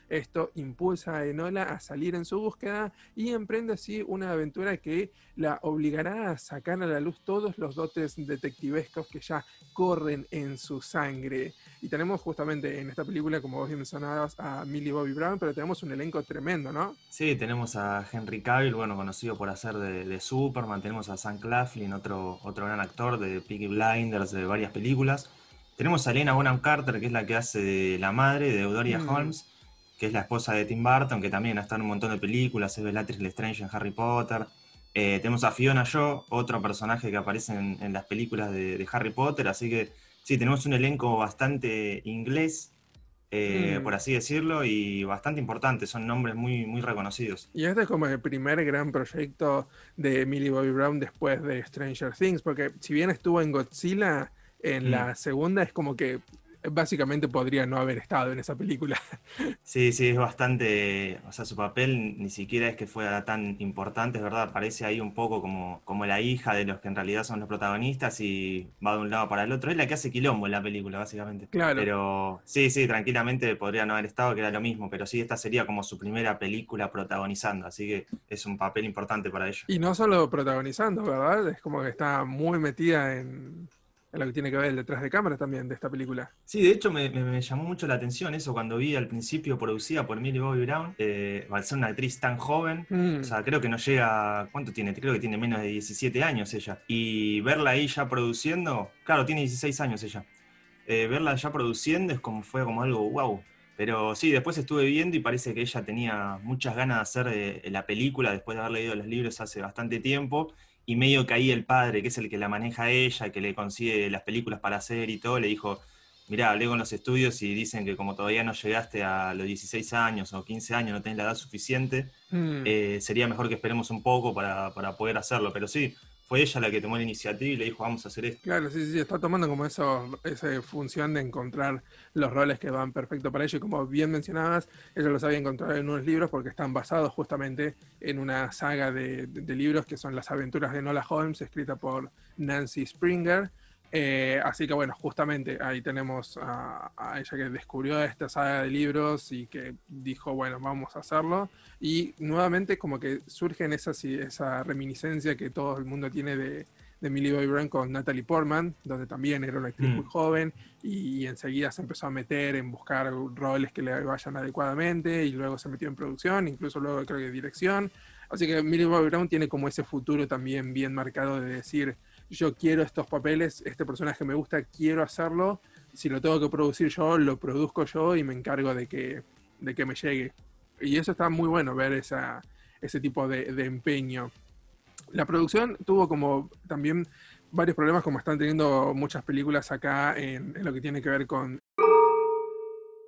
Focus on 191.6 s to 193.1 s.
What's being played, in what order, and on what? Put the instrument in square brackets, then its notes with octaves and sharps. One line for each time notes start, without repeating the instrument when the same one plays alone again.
[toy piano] G#4 A4 A#5